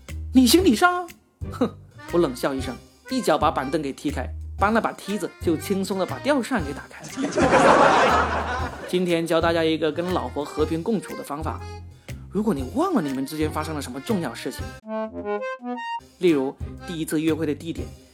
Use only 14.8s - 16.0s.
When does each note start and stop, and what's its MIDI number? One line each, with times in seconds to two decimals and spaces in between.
14.85 15.04 57
15.07 15.20 41
15.20 15.36 56
15.40 15.53 72
15.62 15.73 59
15.77 15.95 82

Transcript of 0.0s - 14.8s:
：“你行你上！”哼，我冷笑一声，一脚把板凳给踢开，搬了把梯子，就轻松的把吊扇给打开了。今天教大家一个跟老婆和平共处的方法。如果你忘了你们之间发生了什么重要事情，